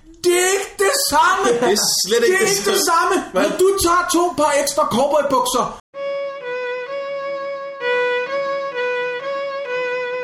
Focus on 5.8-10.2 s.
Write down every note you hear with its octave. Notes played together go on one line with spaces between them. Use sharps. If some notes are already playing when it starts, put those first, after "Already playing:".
C#5
B4
C#5
B4
C#5
B4
C#5
B4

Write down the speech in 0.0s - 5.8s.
det er ikke det samme. Det er slet ikke det, er ikke det samme. samme. Når du tager to par ekstra cowboybukser,